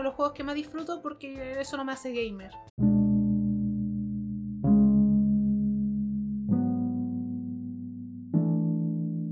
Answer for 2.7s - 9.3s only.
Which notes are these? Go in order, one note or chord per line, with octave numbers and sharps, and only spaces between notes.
C#2 B2 G#3 D4
D2 C#3 G#3
G#2 F#3 B3
E3 A3 D4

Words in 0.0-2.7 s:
de los juegos que más disfruto porque eso no me hace gamer.